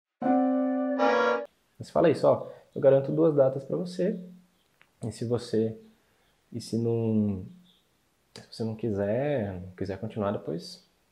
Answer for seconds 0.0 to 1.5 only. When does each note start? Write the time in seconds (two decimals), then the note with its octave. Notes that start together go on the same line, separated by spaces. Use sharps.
0.22 C4 D5 F#5
0.99 A#3 C#4 B4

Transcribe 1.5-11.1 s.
Você fala isso, ó, eu garanto duas datas para você. E se você e se não se você não quiser, não quiser continuar depois,